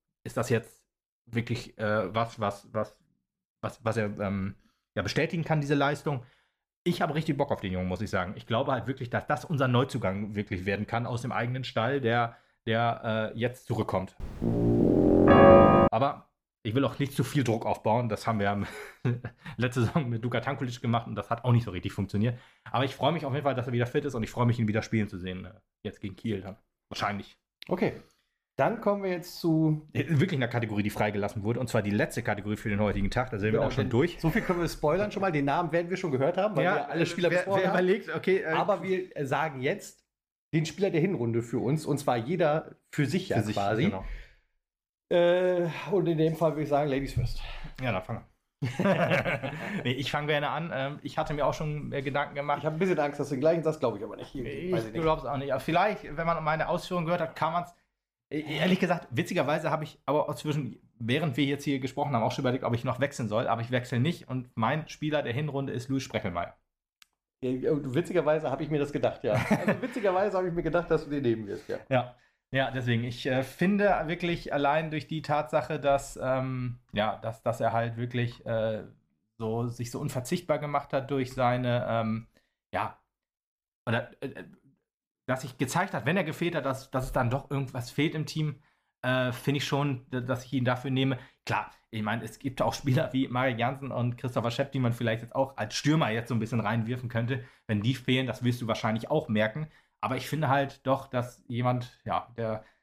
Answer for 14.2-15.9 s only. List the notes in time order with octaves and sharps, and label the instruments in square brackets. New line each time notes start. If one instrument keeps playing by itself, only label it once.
[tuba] A#1
F1
[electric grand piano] G1 C#5